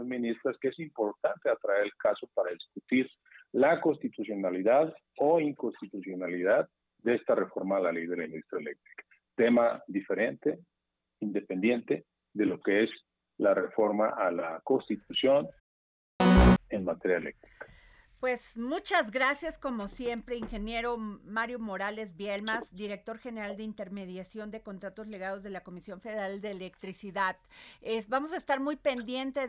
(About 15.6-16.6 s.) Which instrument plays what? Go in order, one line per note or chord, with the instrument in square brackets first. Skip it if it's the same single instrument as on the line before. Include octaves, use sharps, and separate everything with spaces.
[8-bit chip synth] F#3 B3
[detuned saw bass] B1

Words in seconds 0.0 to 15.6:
ministras que es importante atraer el caso para discutir la constitucionalidad o inconstitucionalidad de esta reforma a la ley de la industria eléctrica. Tema diferente, independiente de lo que es la reforma a la constitución